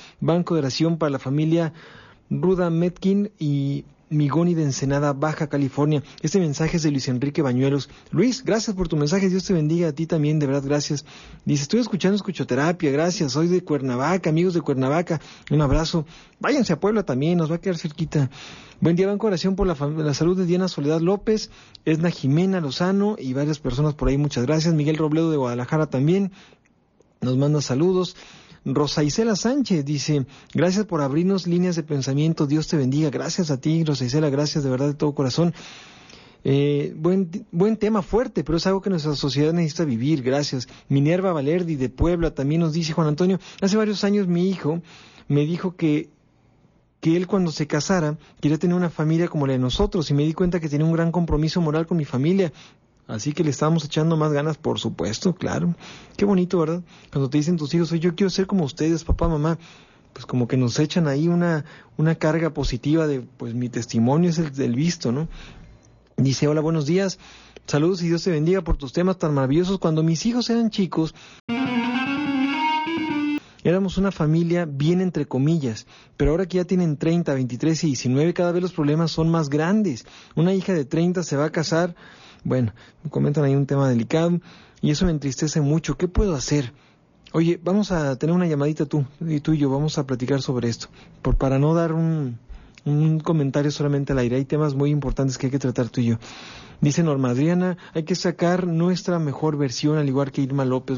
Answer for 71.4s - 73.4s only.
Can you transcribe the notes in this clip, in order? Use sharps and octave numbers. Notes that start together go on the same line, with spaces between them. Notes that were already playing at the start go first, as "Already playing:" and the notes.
A#3
C4
B3
A#3
B3
C4
C#4
D4
C#4
C4
C#4
D#4
E4
D#4
D4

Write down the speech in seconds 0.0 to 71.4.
Banco de oración para la familia Ruda Metkin y Migoni de Ensenada, Baja California. Este mensaje es de Luis Enrique Bañuelos. Luis, gracias por tu mensaje. Dios te bendiga a ti también, de verdad, gracias. Dice, estoy escuchando escuchoterapia, gracias. Soy de Cuernavaca, amigos de Cuernavaca. Un abrazo. Váyanse a Puebla también, nos va a quedar cerquita. Buen día, Banco Oración por la, la, salud de Diana Soledad López, Esna Jimena Lozano y varias personas por ahí. Muchas gracias. Miguel Robledo de Guadalajara también nos manda saludos. Rosa Isela Sánchez dice, gracias por abrirnos líneas de pensamiento, Dios te bendiga. Gracias a ti, Rosa Isela, gracias de verdad de todo corazón. Eh, buen, buen tema fuerte, pero es algo que nuestra sociedad necesita vivir. Gracias. Minerva Valerdi de Puebla también nos dice Juan Antonio, hace varios años mi hijo me dijo que que él cuando se casara quería tener una familia como la de nosotros y me di cuenta que tenía un gran compromiso moral con mi familia. Así que le estábamos echando más ganas, por supuesto, claro. Qué bonito, ¿verdad? Cuando te dicen tus hijos, yo quiero ser como ustedes, papá, mamá, pues como que nos echan ahí una, una carga positiva de, pues mi testimonio es el del visto, ¿no? Dice, hola, buenos días, saludos y Dios te bendiga por tus temas tan maravillosos. Cuando mis hijos eran chicos,